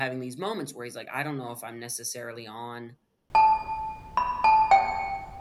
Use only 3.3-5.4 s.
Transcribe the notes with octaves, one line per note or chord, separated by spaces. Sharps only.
A5
B5
A5
G5